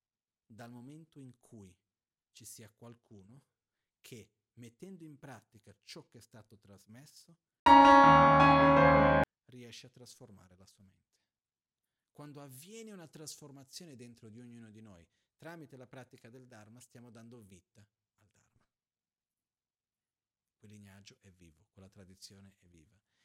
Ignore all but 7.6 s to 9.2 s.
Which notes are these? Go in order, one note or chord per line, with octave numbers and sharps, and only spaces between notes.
C#4 A#5
C#4
D#2
D#2
C#4 G#5
C#3
D#2 C5
G#3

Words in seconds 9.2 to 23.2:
riesce a trasformare la sua mente. Quando avviene una trasformazione dentro di ognuno di noi, tramite la pratica del Dharma, stiamo dando vita al Dharma. Quel lignaggio è vivo, quella tradizione è viva.